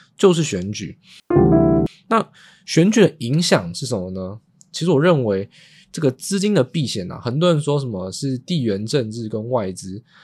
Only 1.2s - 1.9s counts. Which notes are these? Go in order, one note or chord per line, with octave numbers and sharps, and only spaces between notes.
F4
D2 C3 E3 G3 G4
E4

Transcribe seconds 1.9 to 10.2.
那选举的影响是什么呢？其实我认为这个资金的避险啊，很多人说什么是地缘政治跟外资。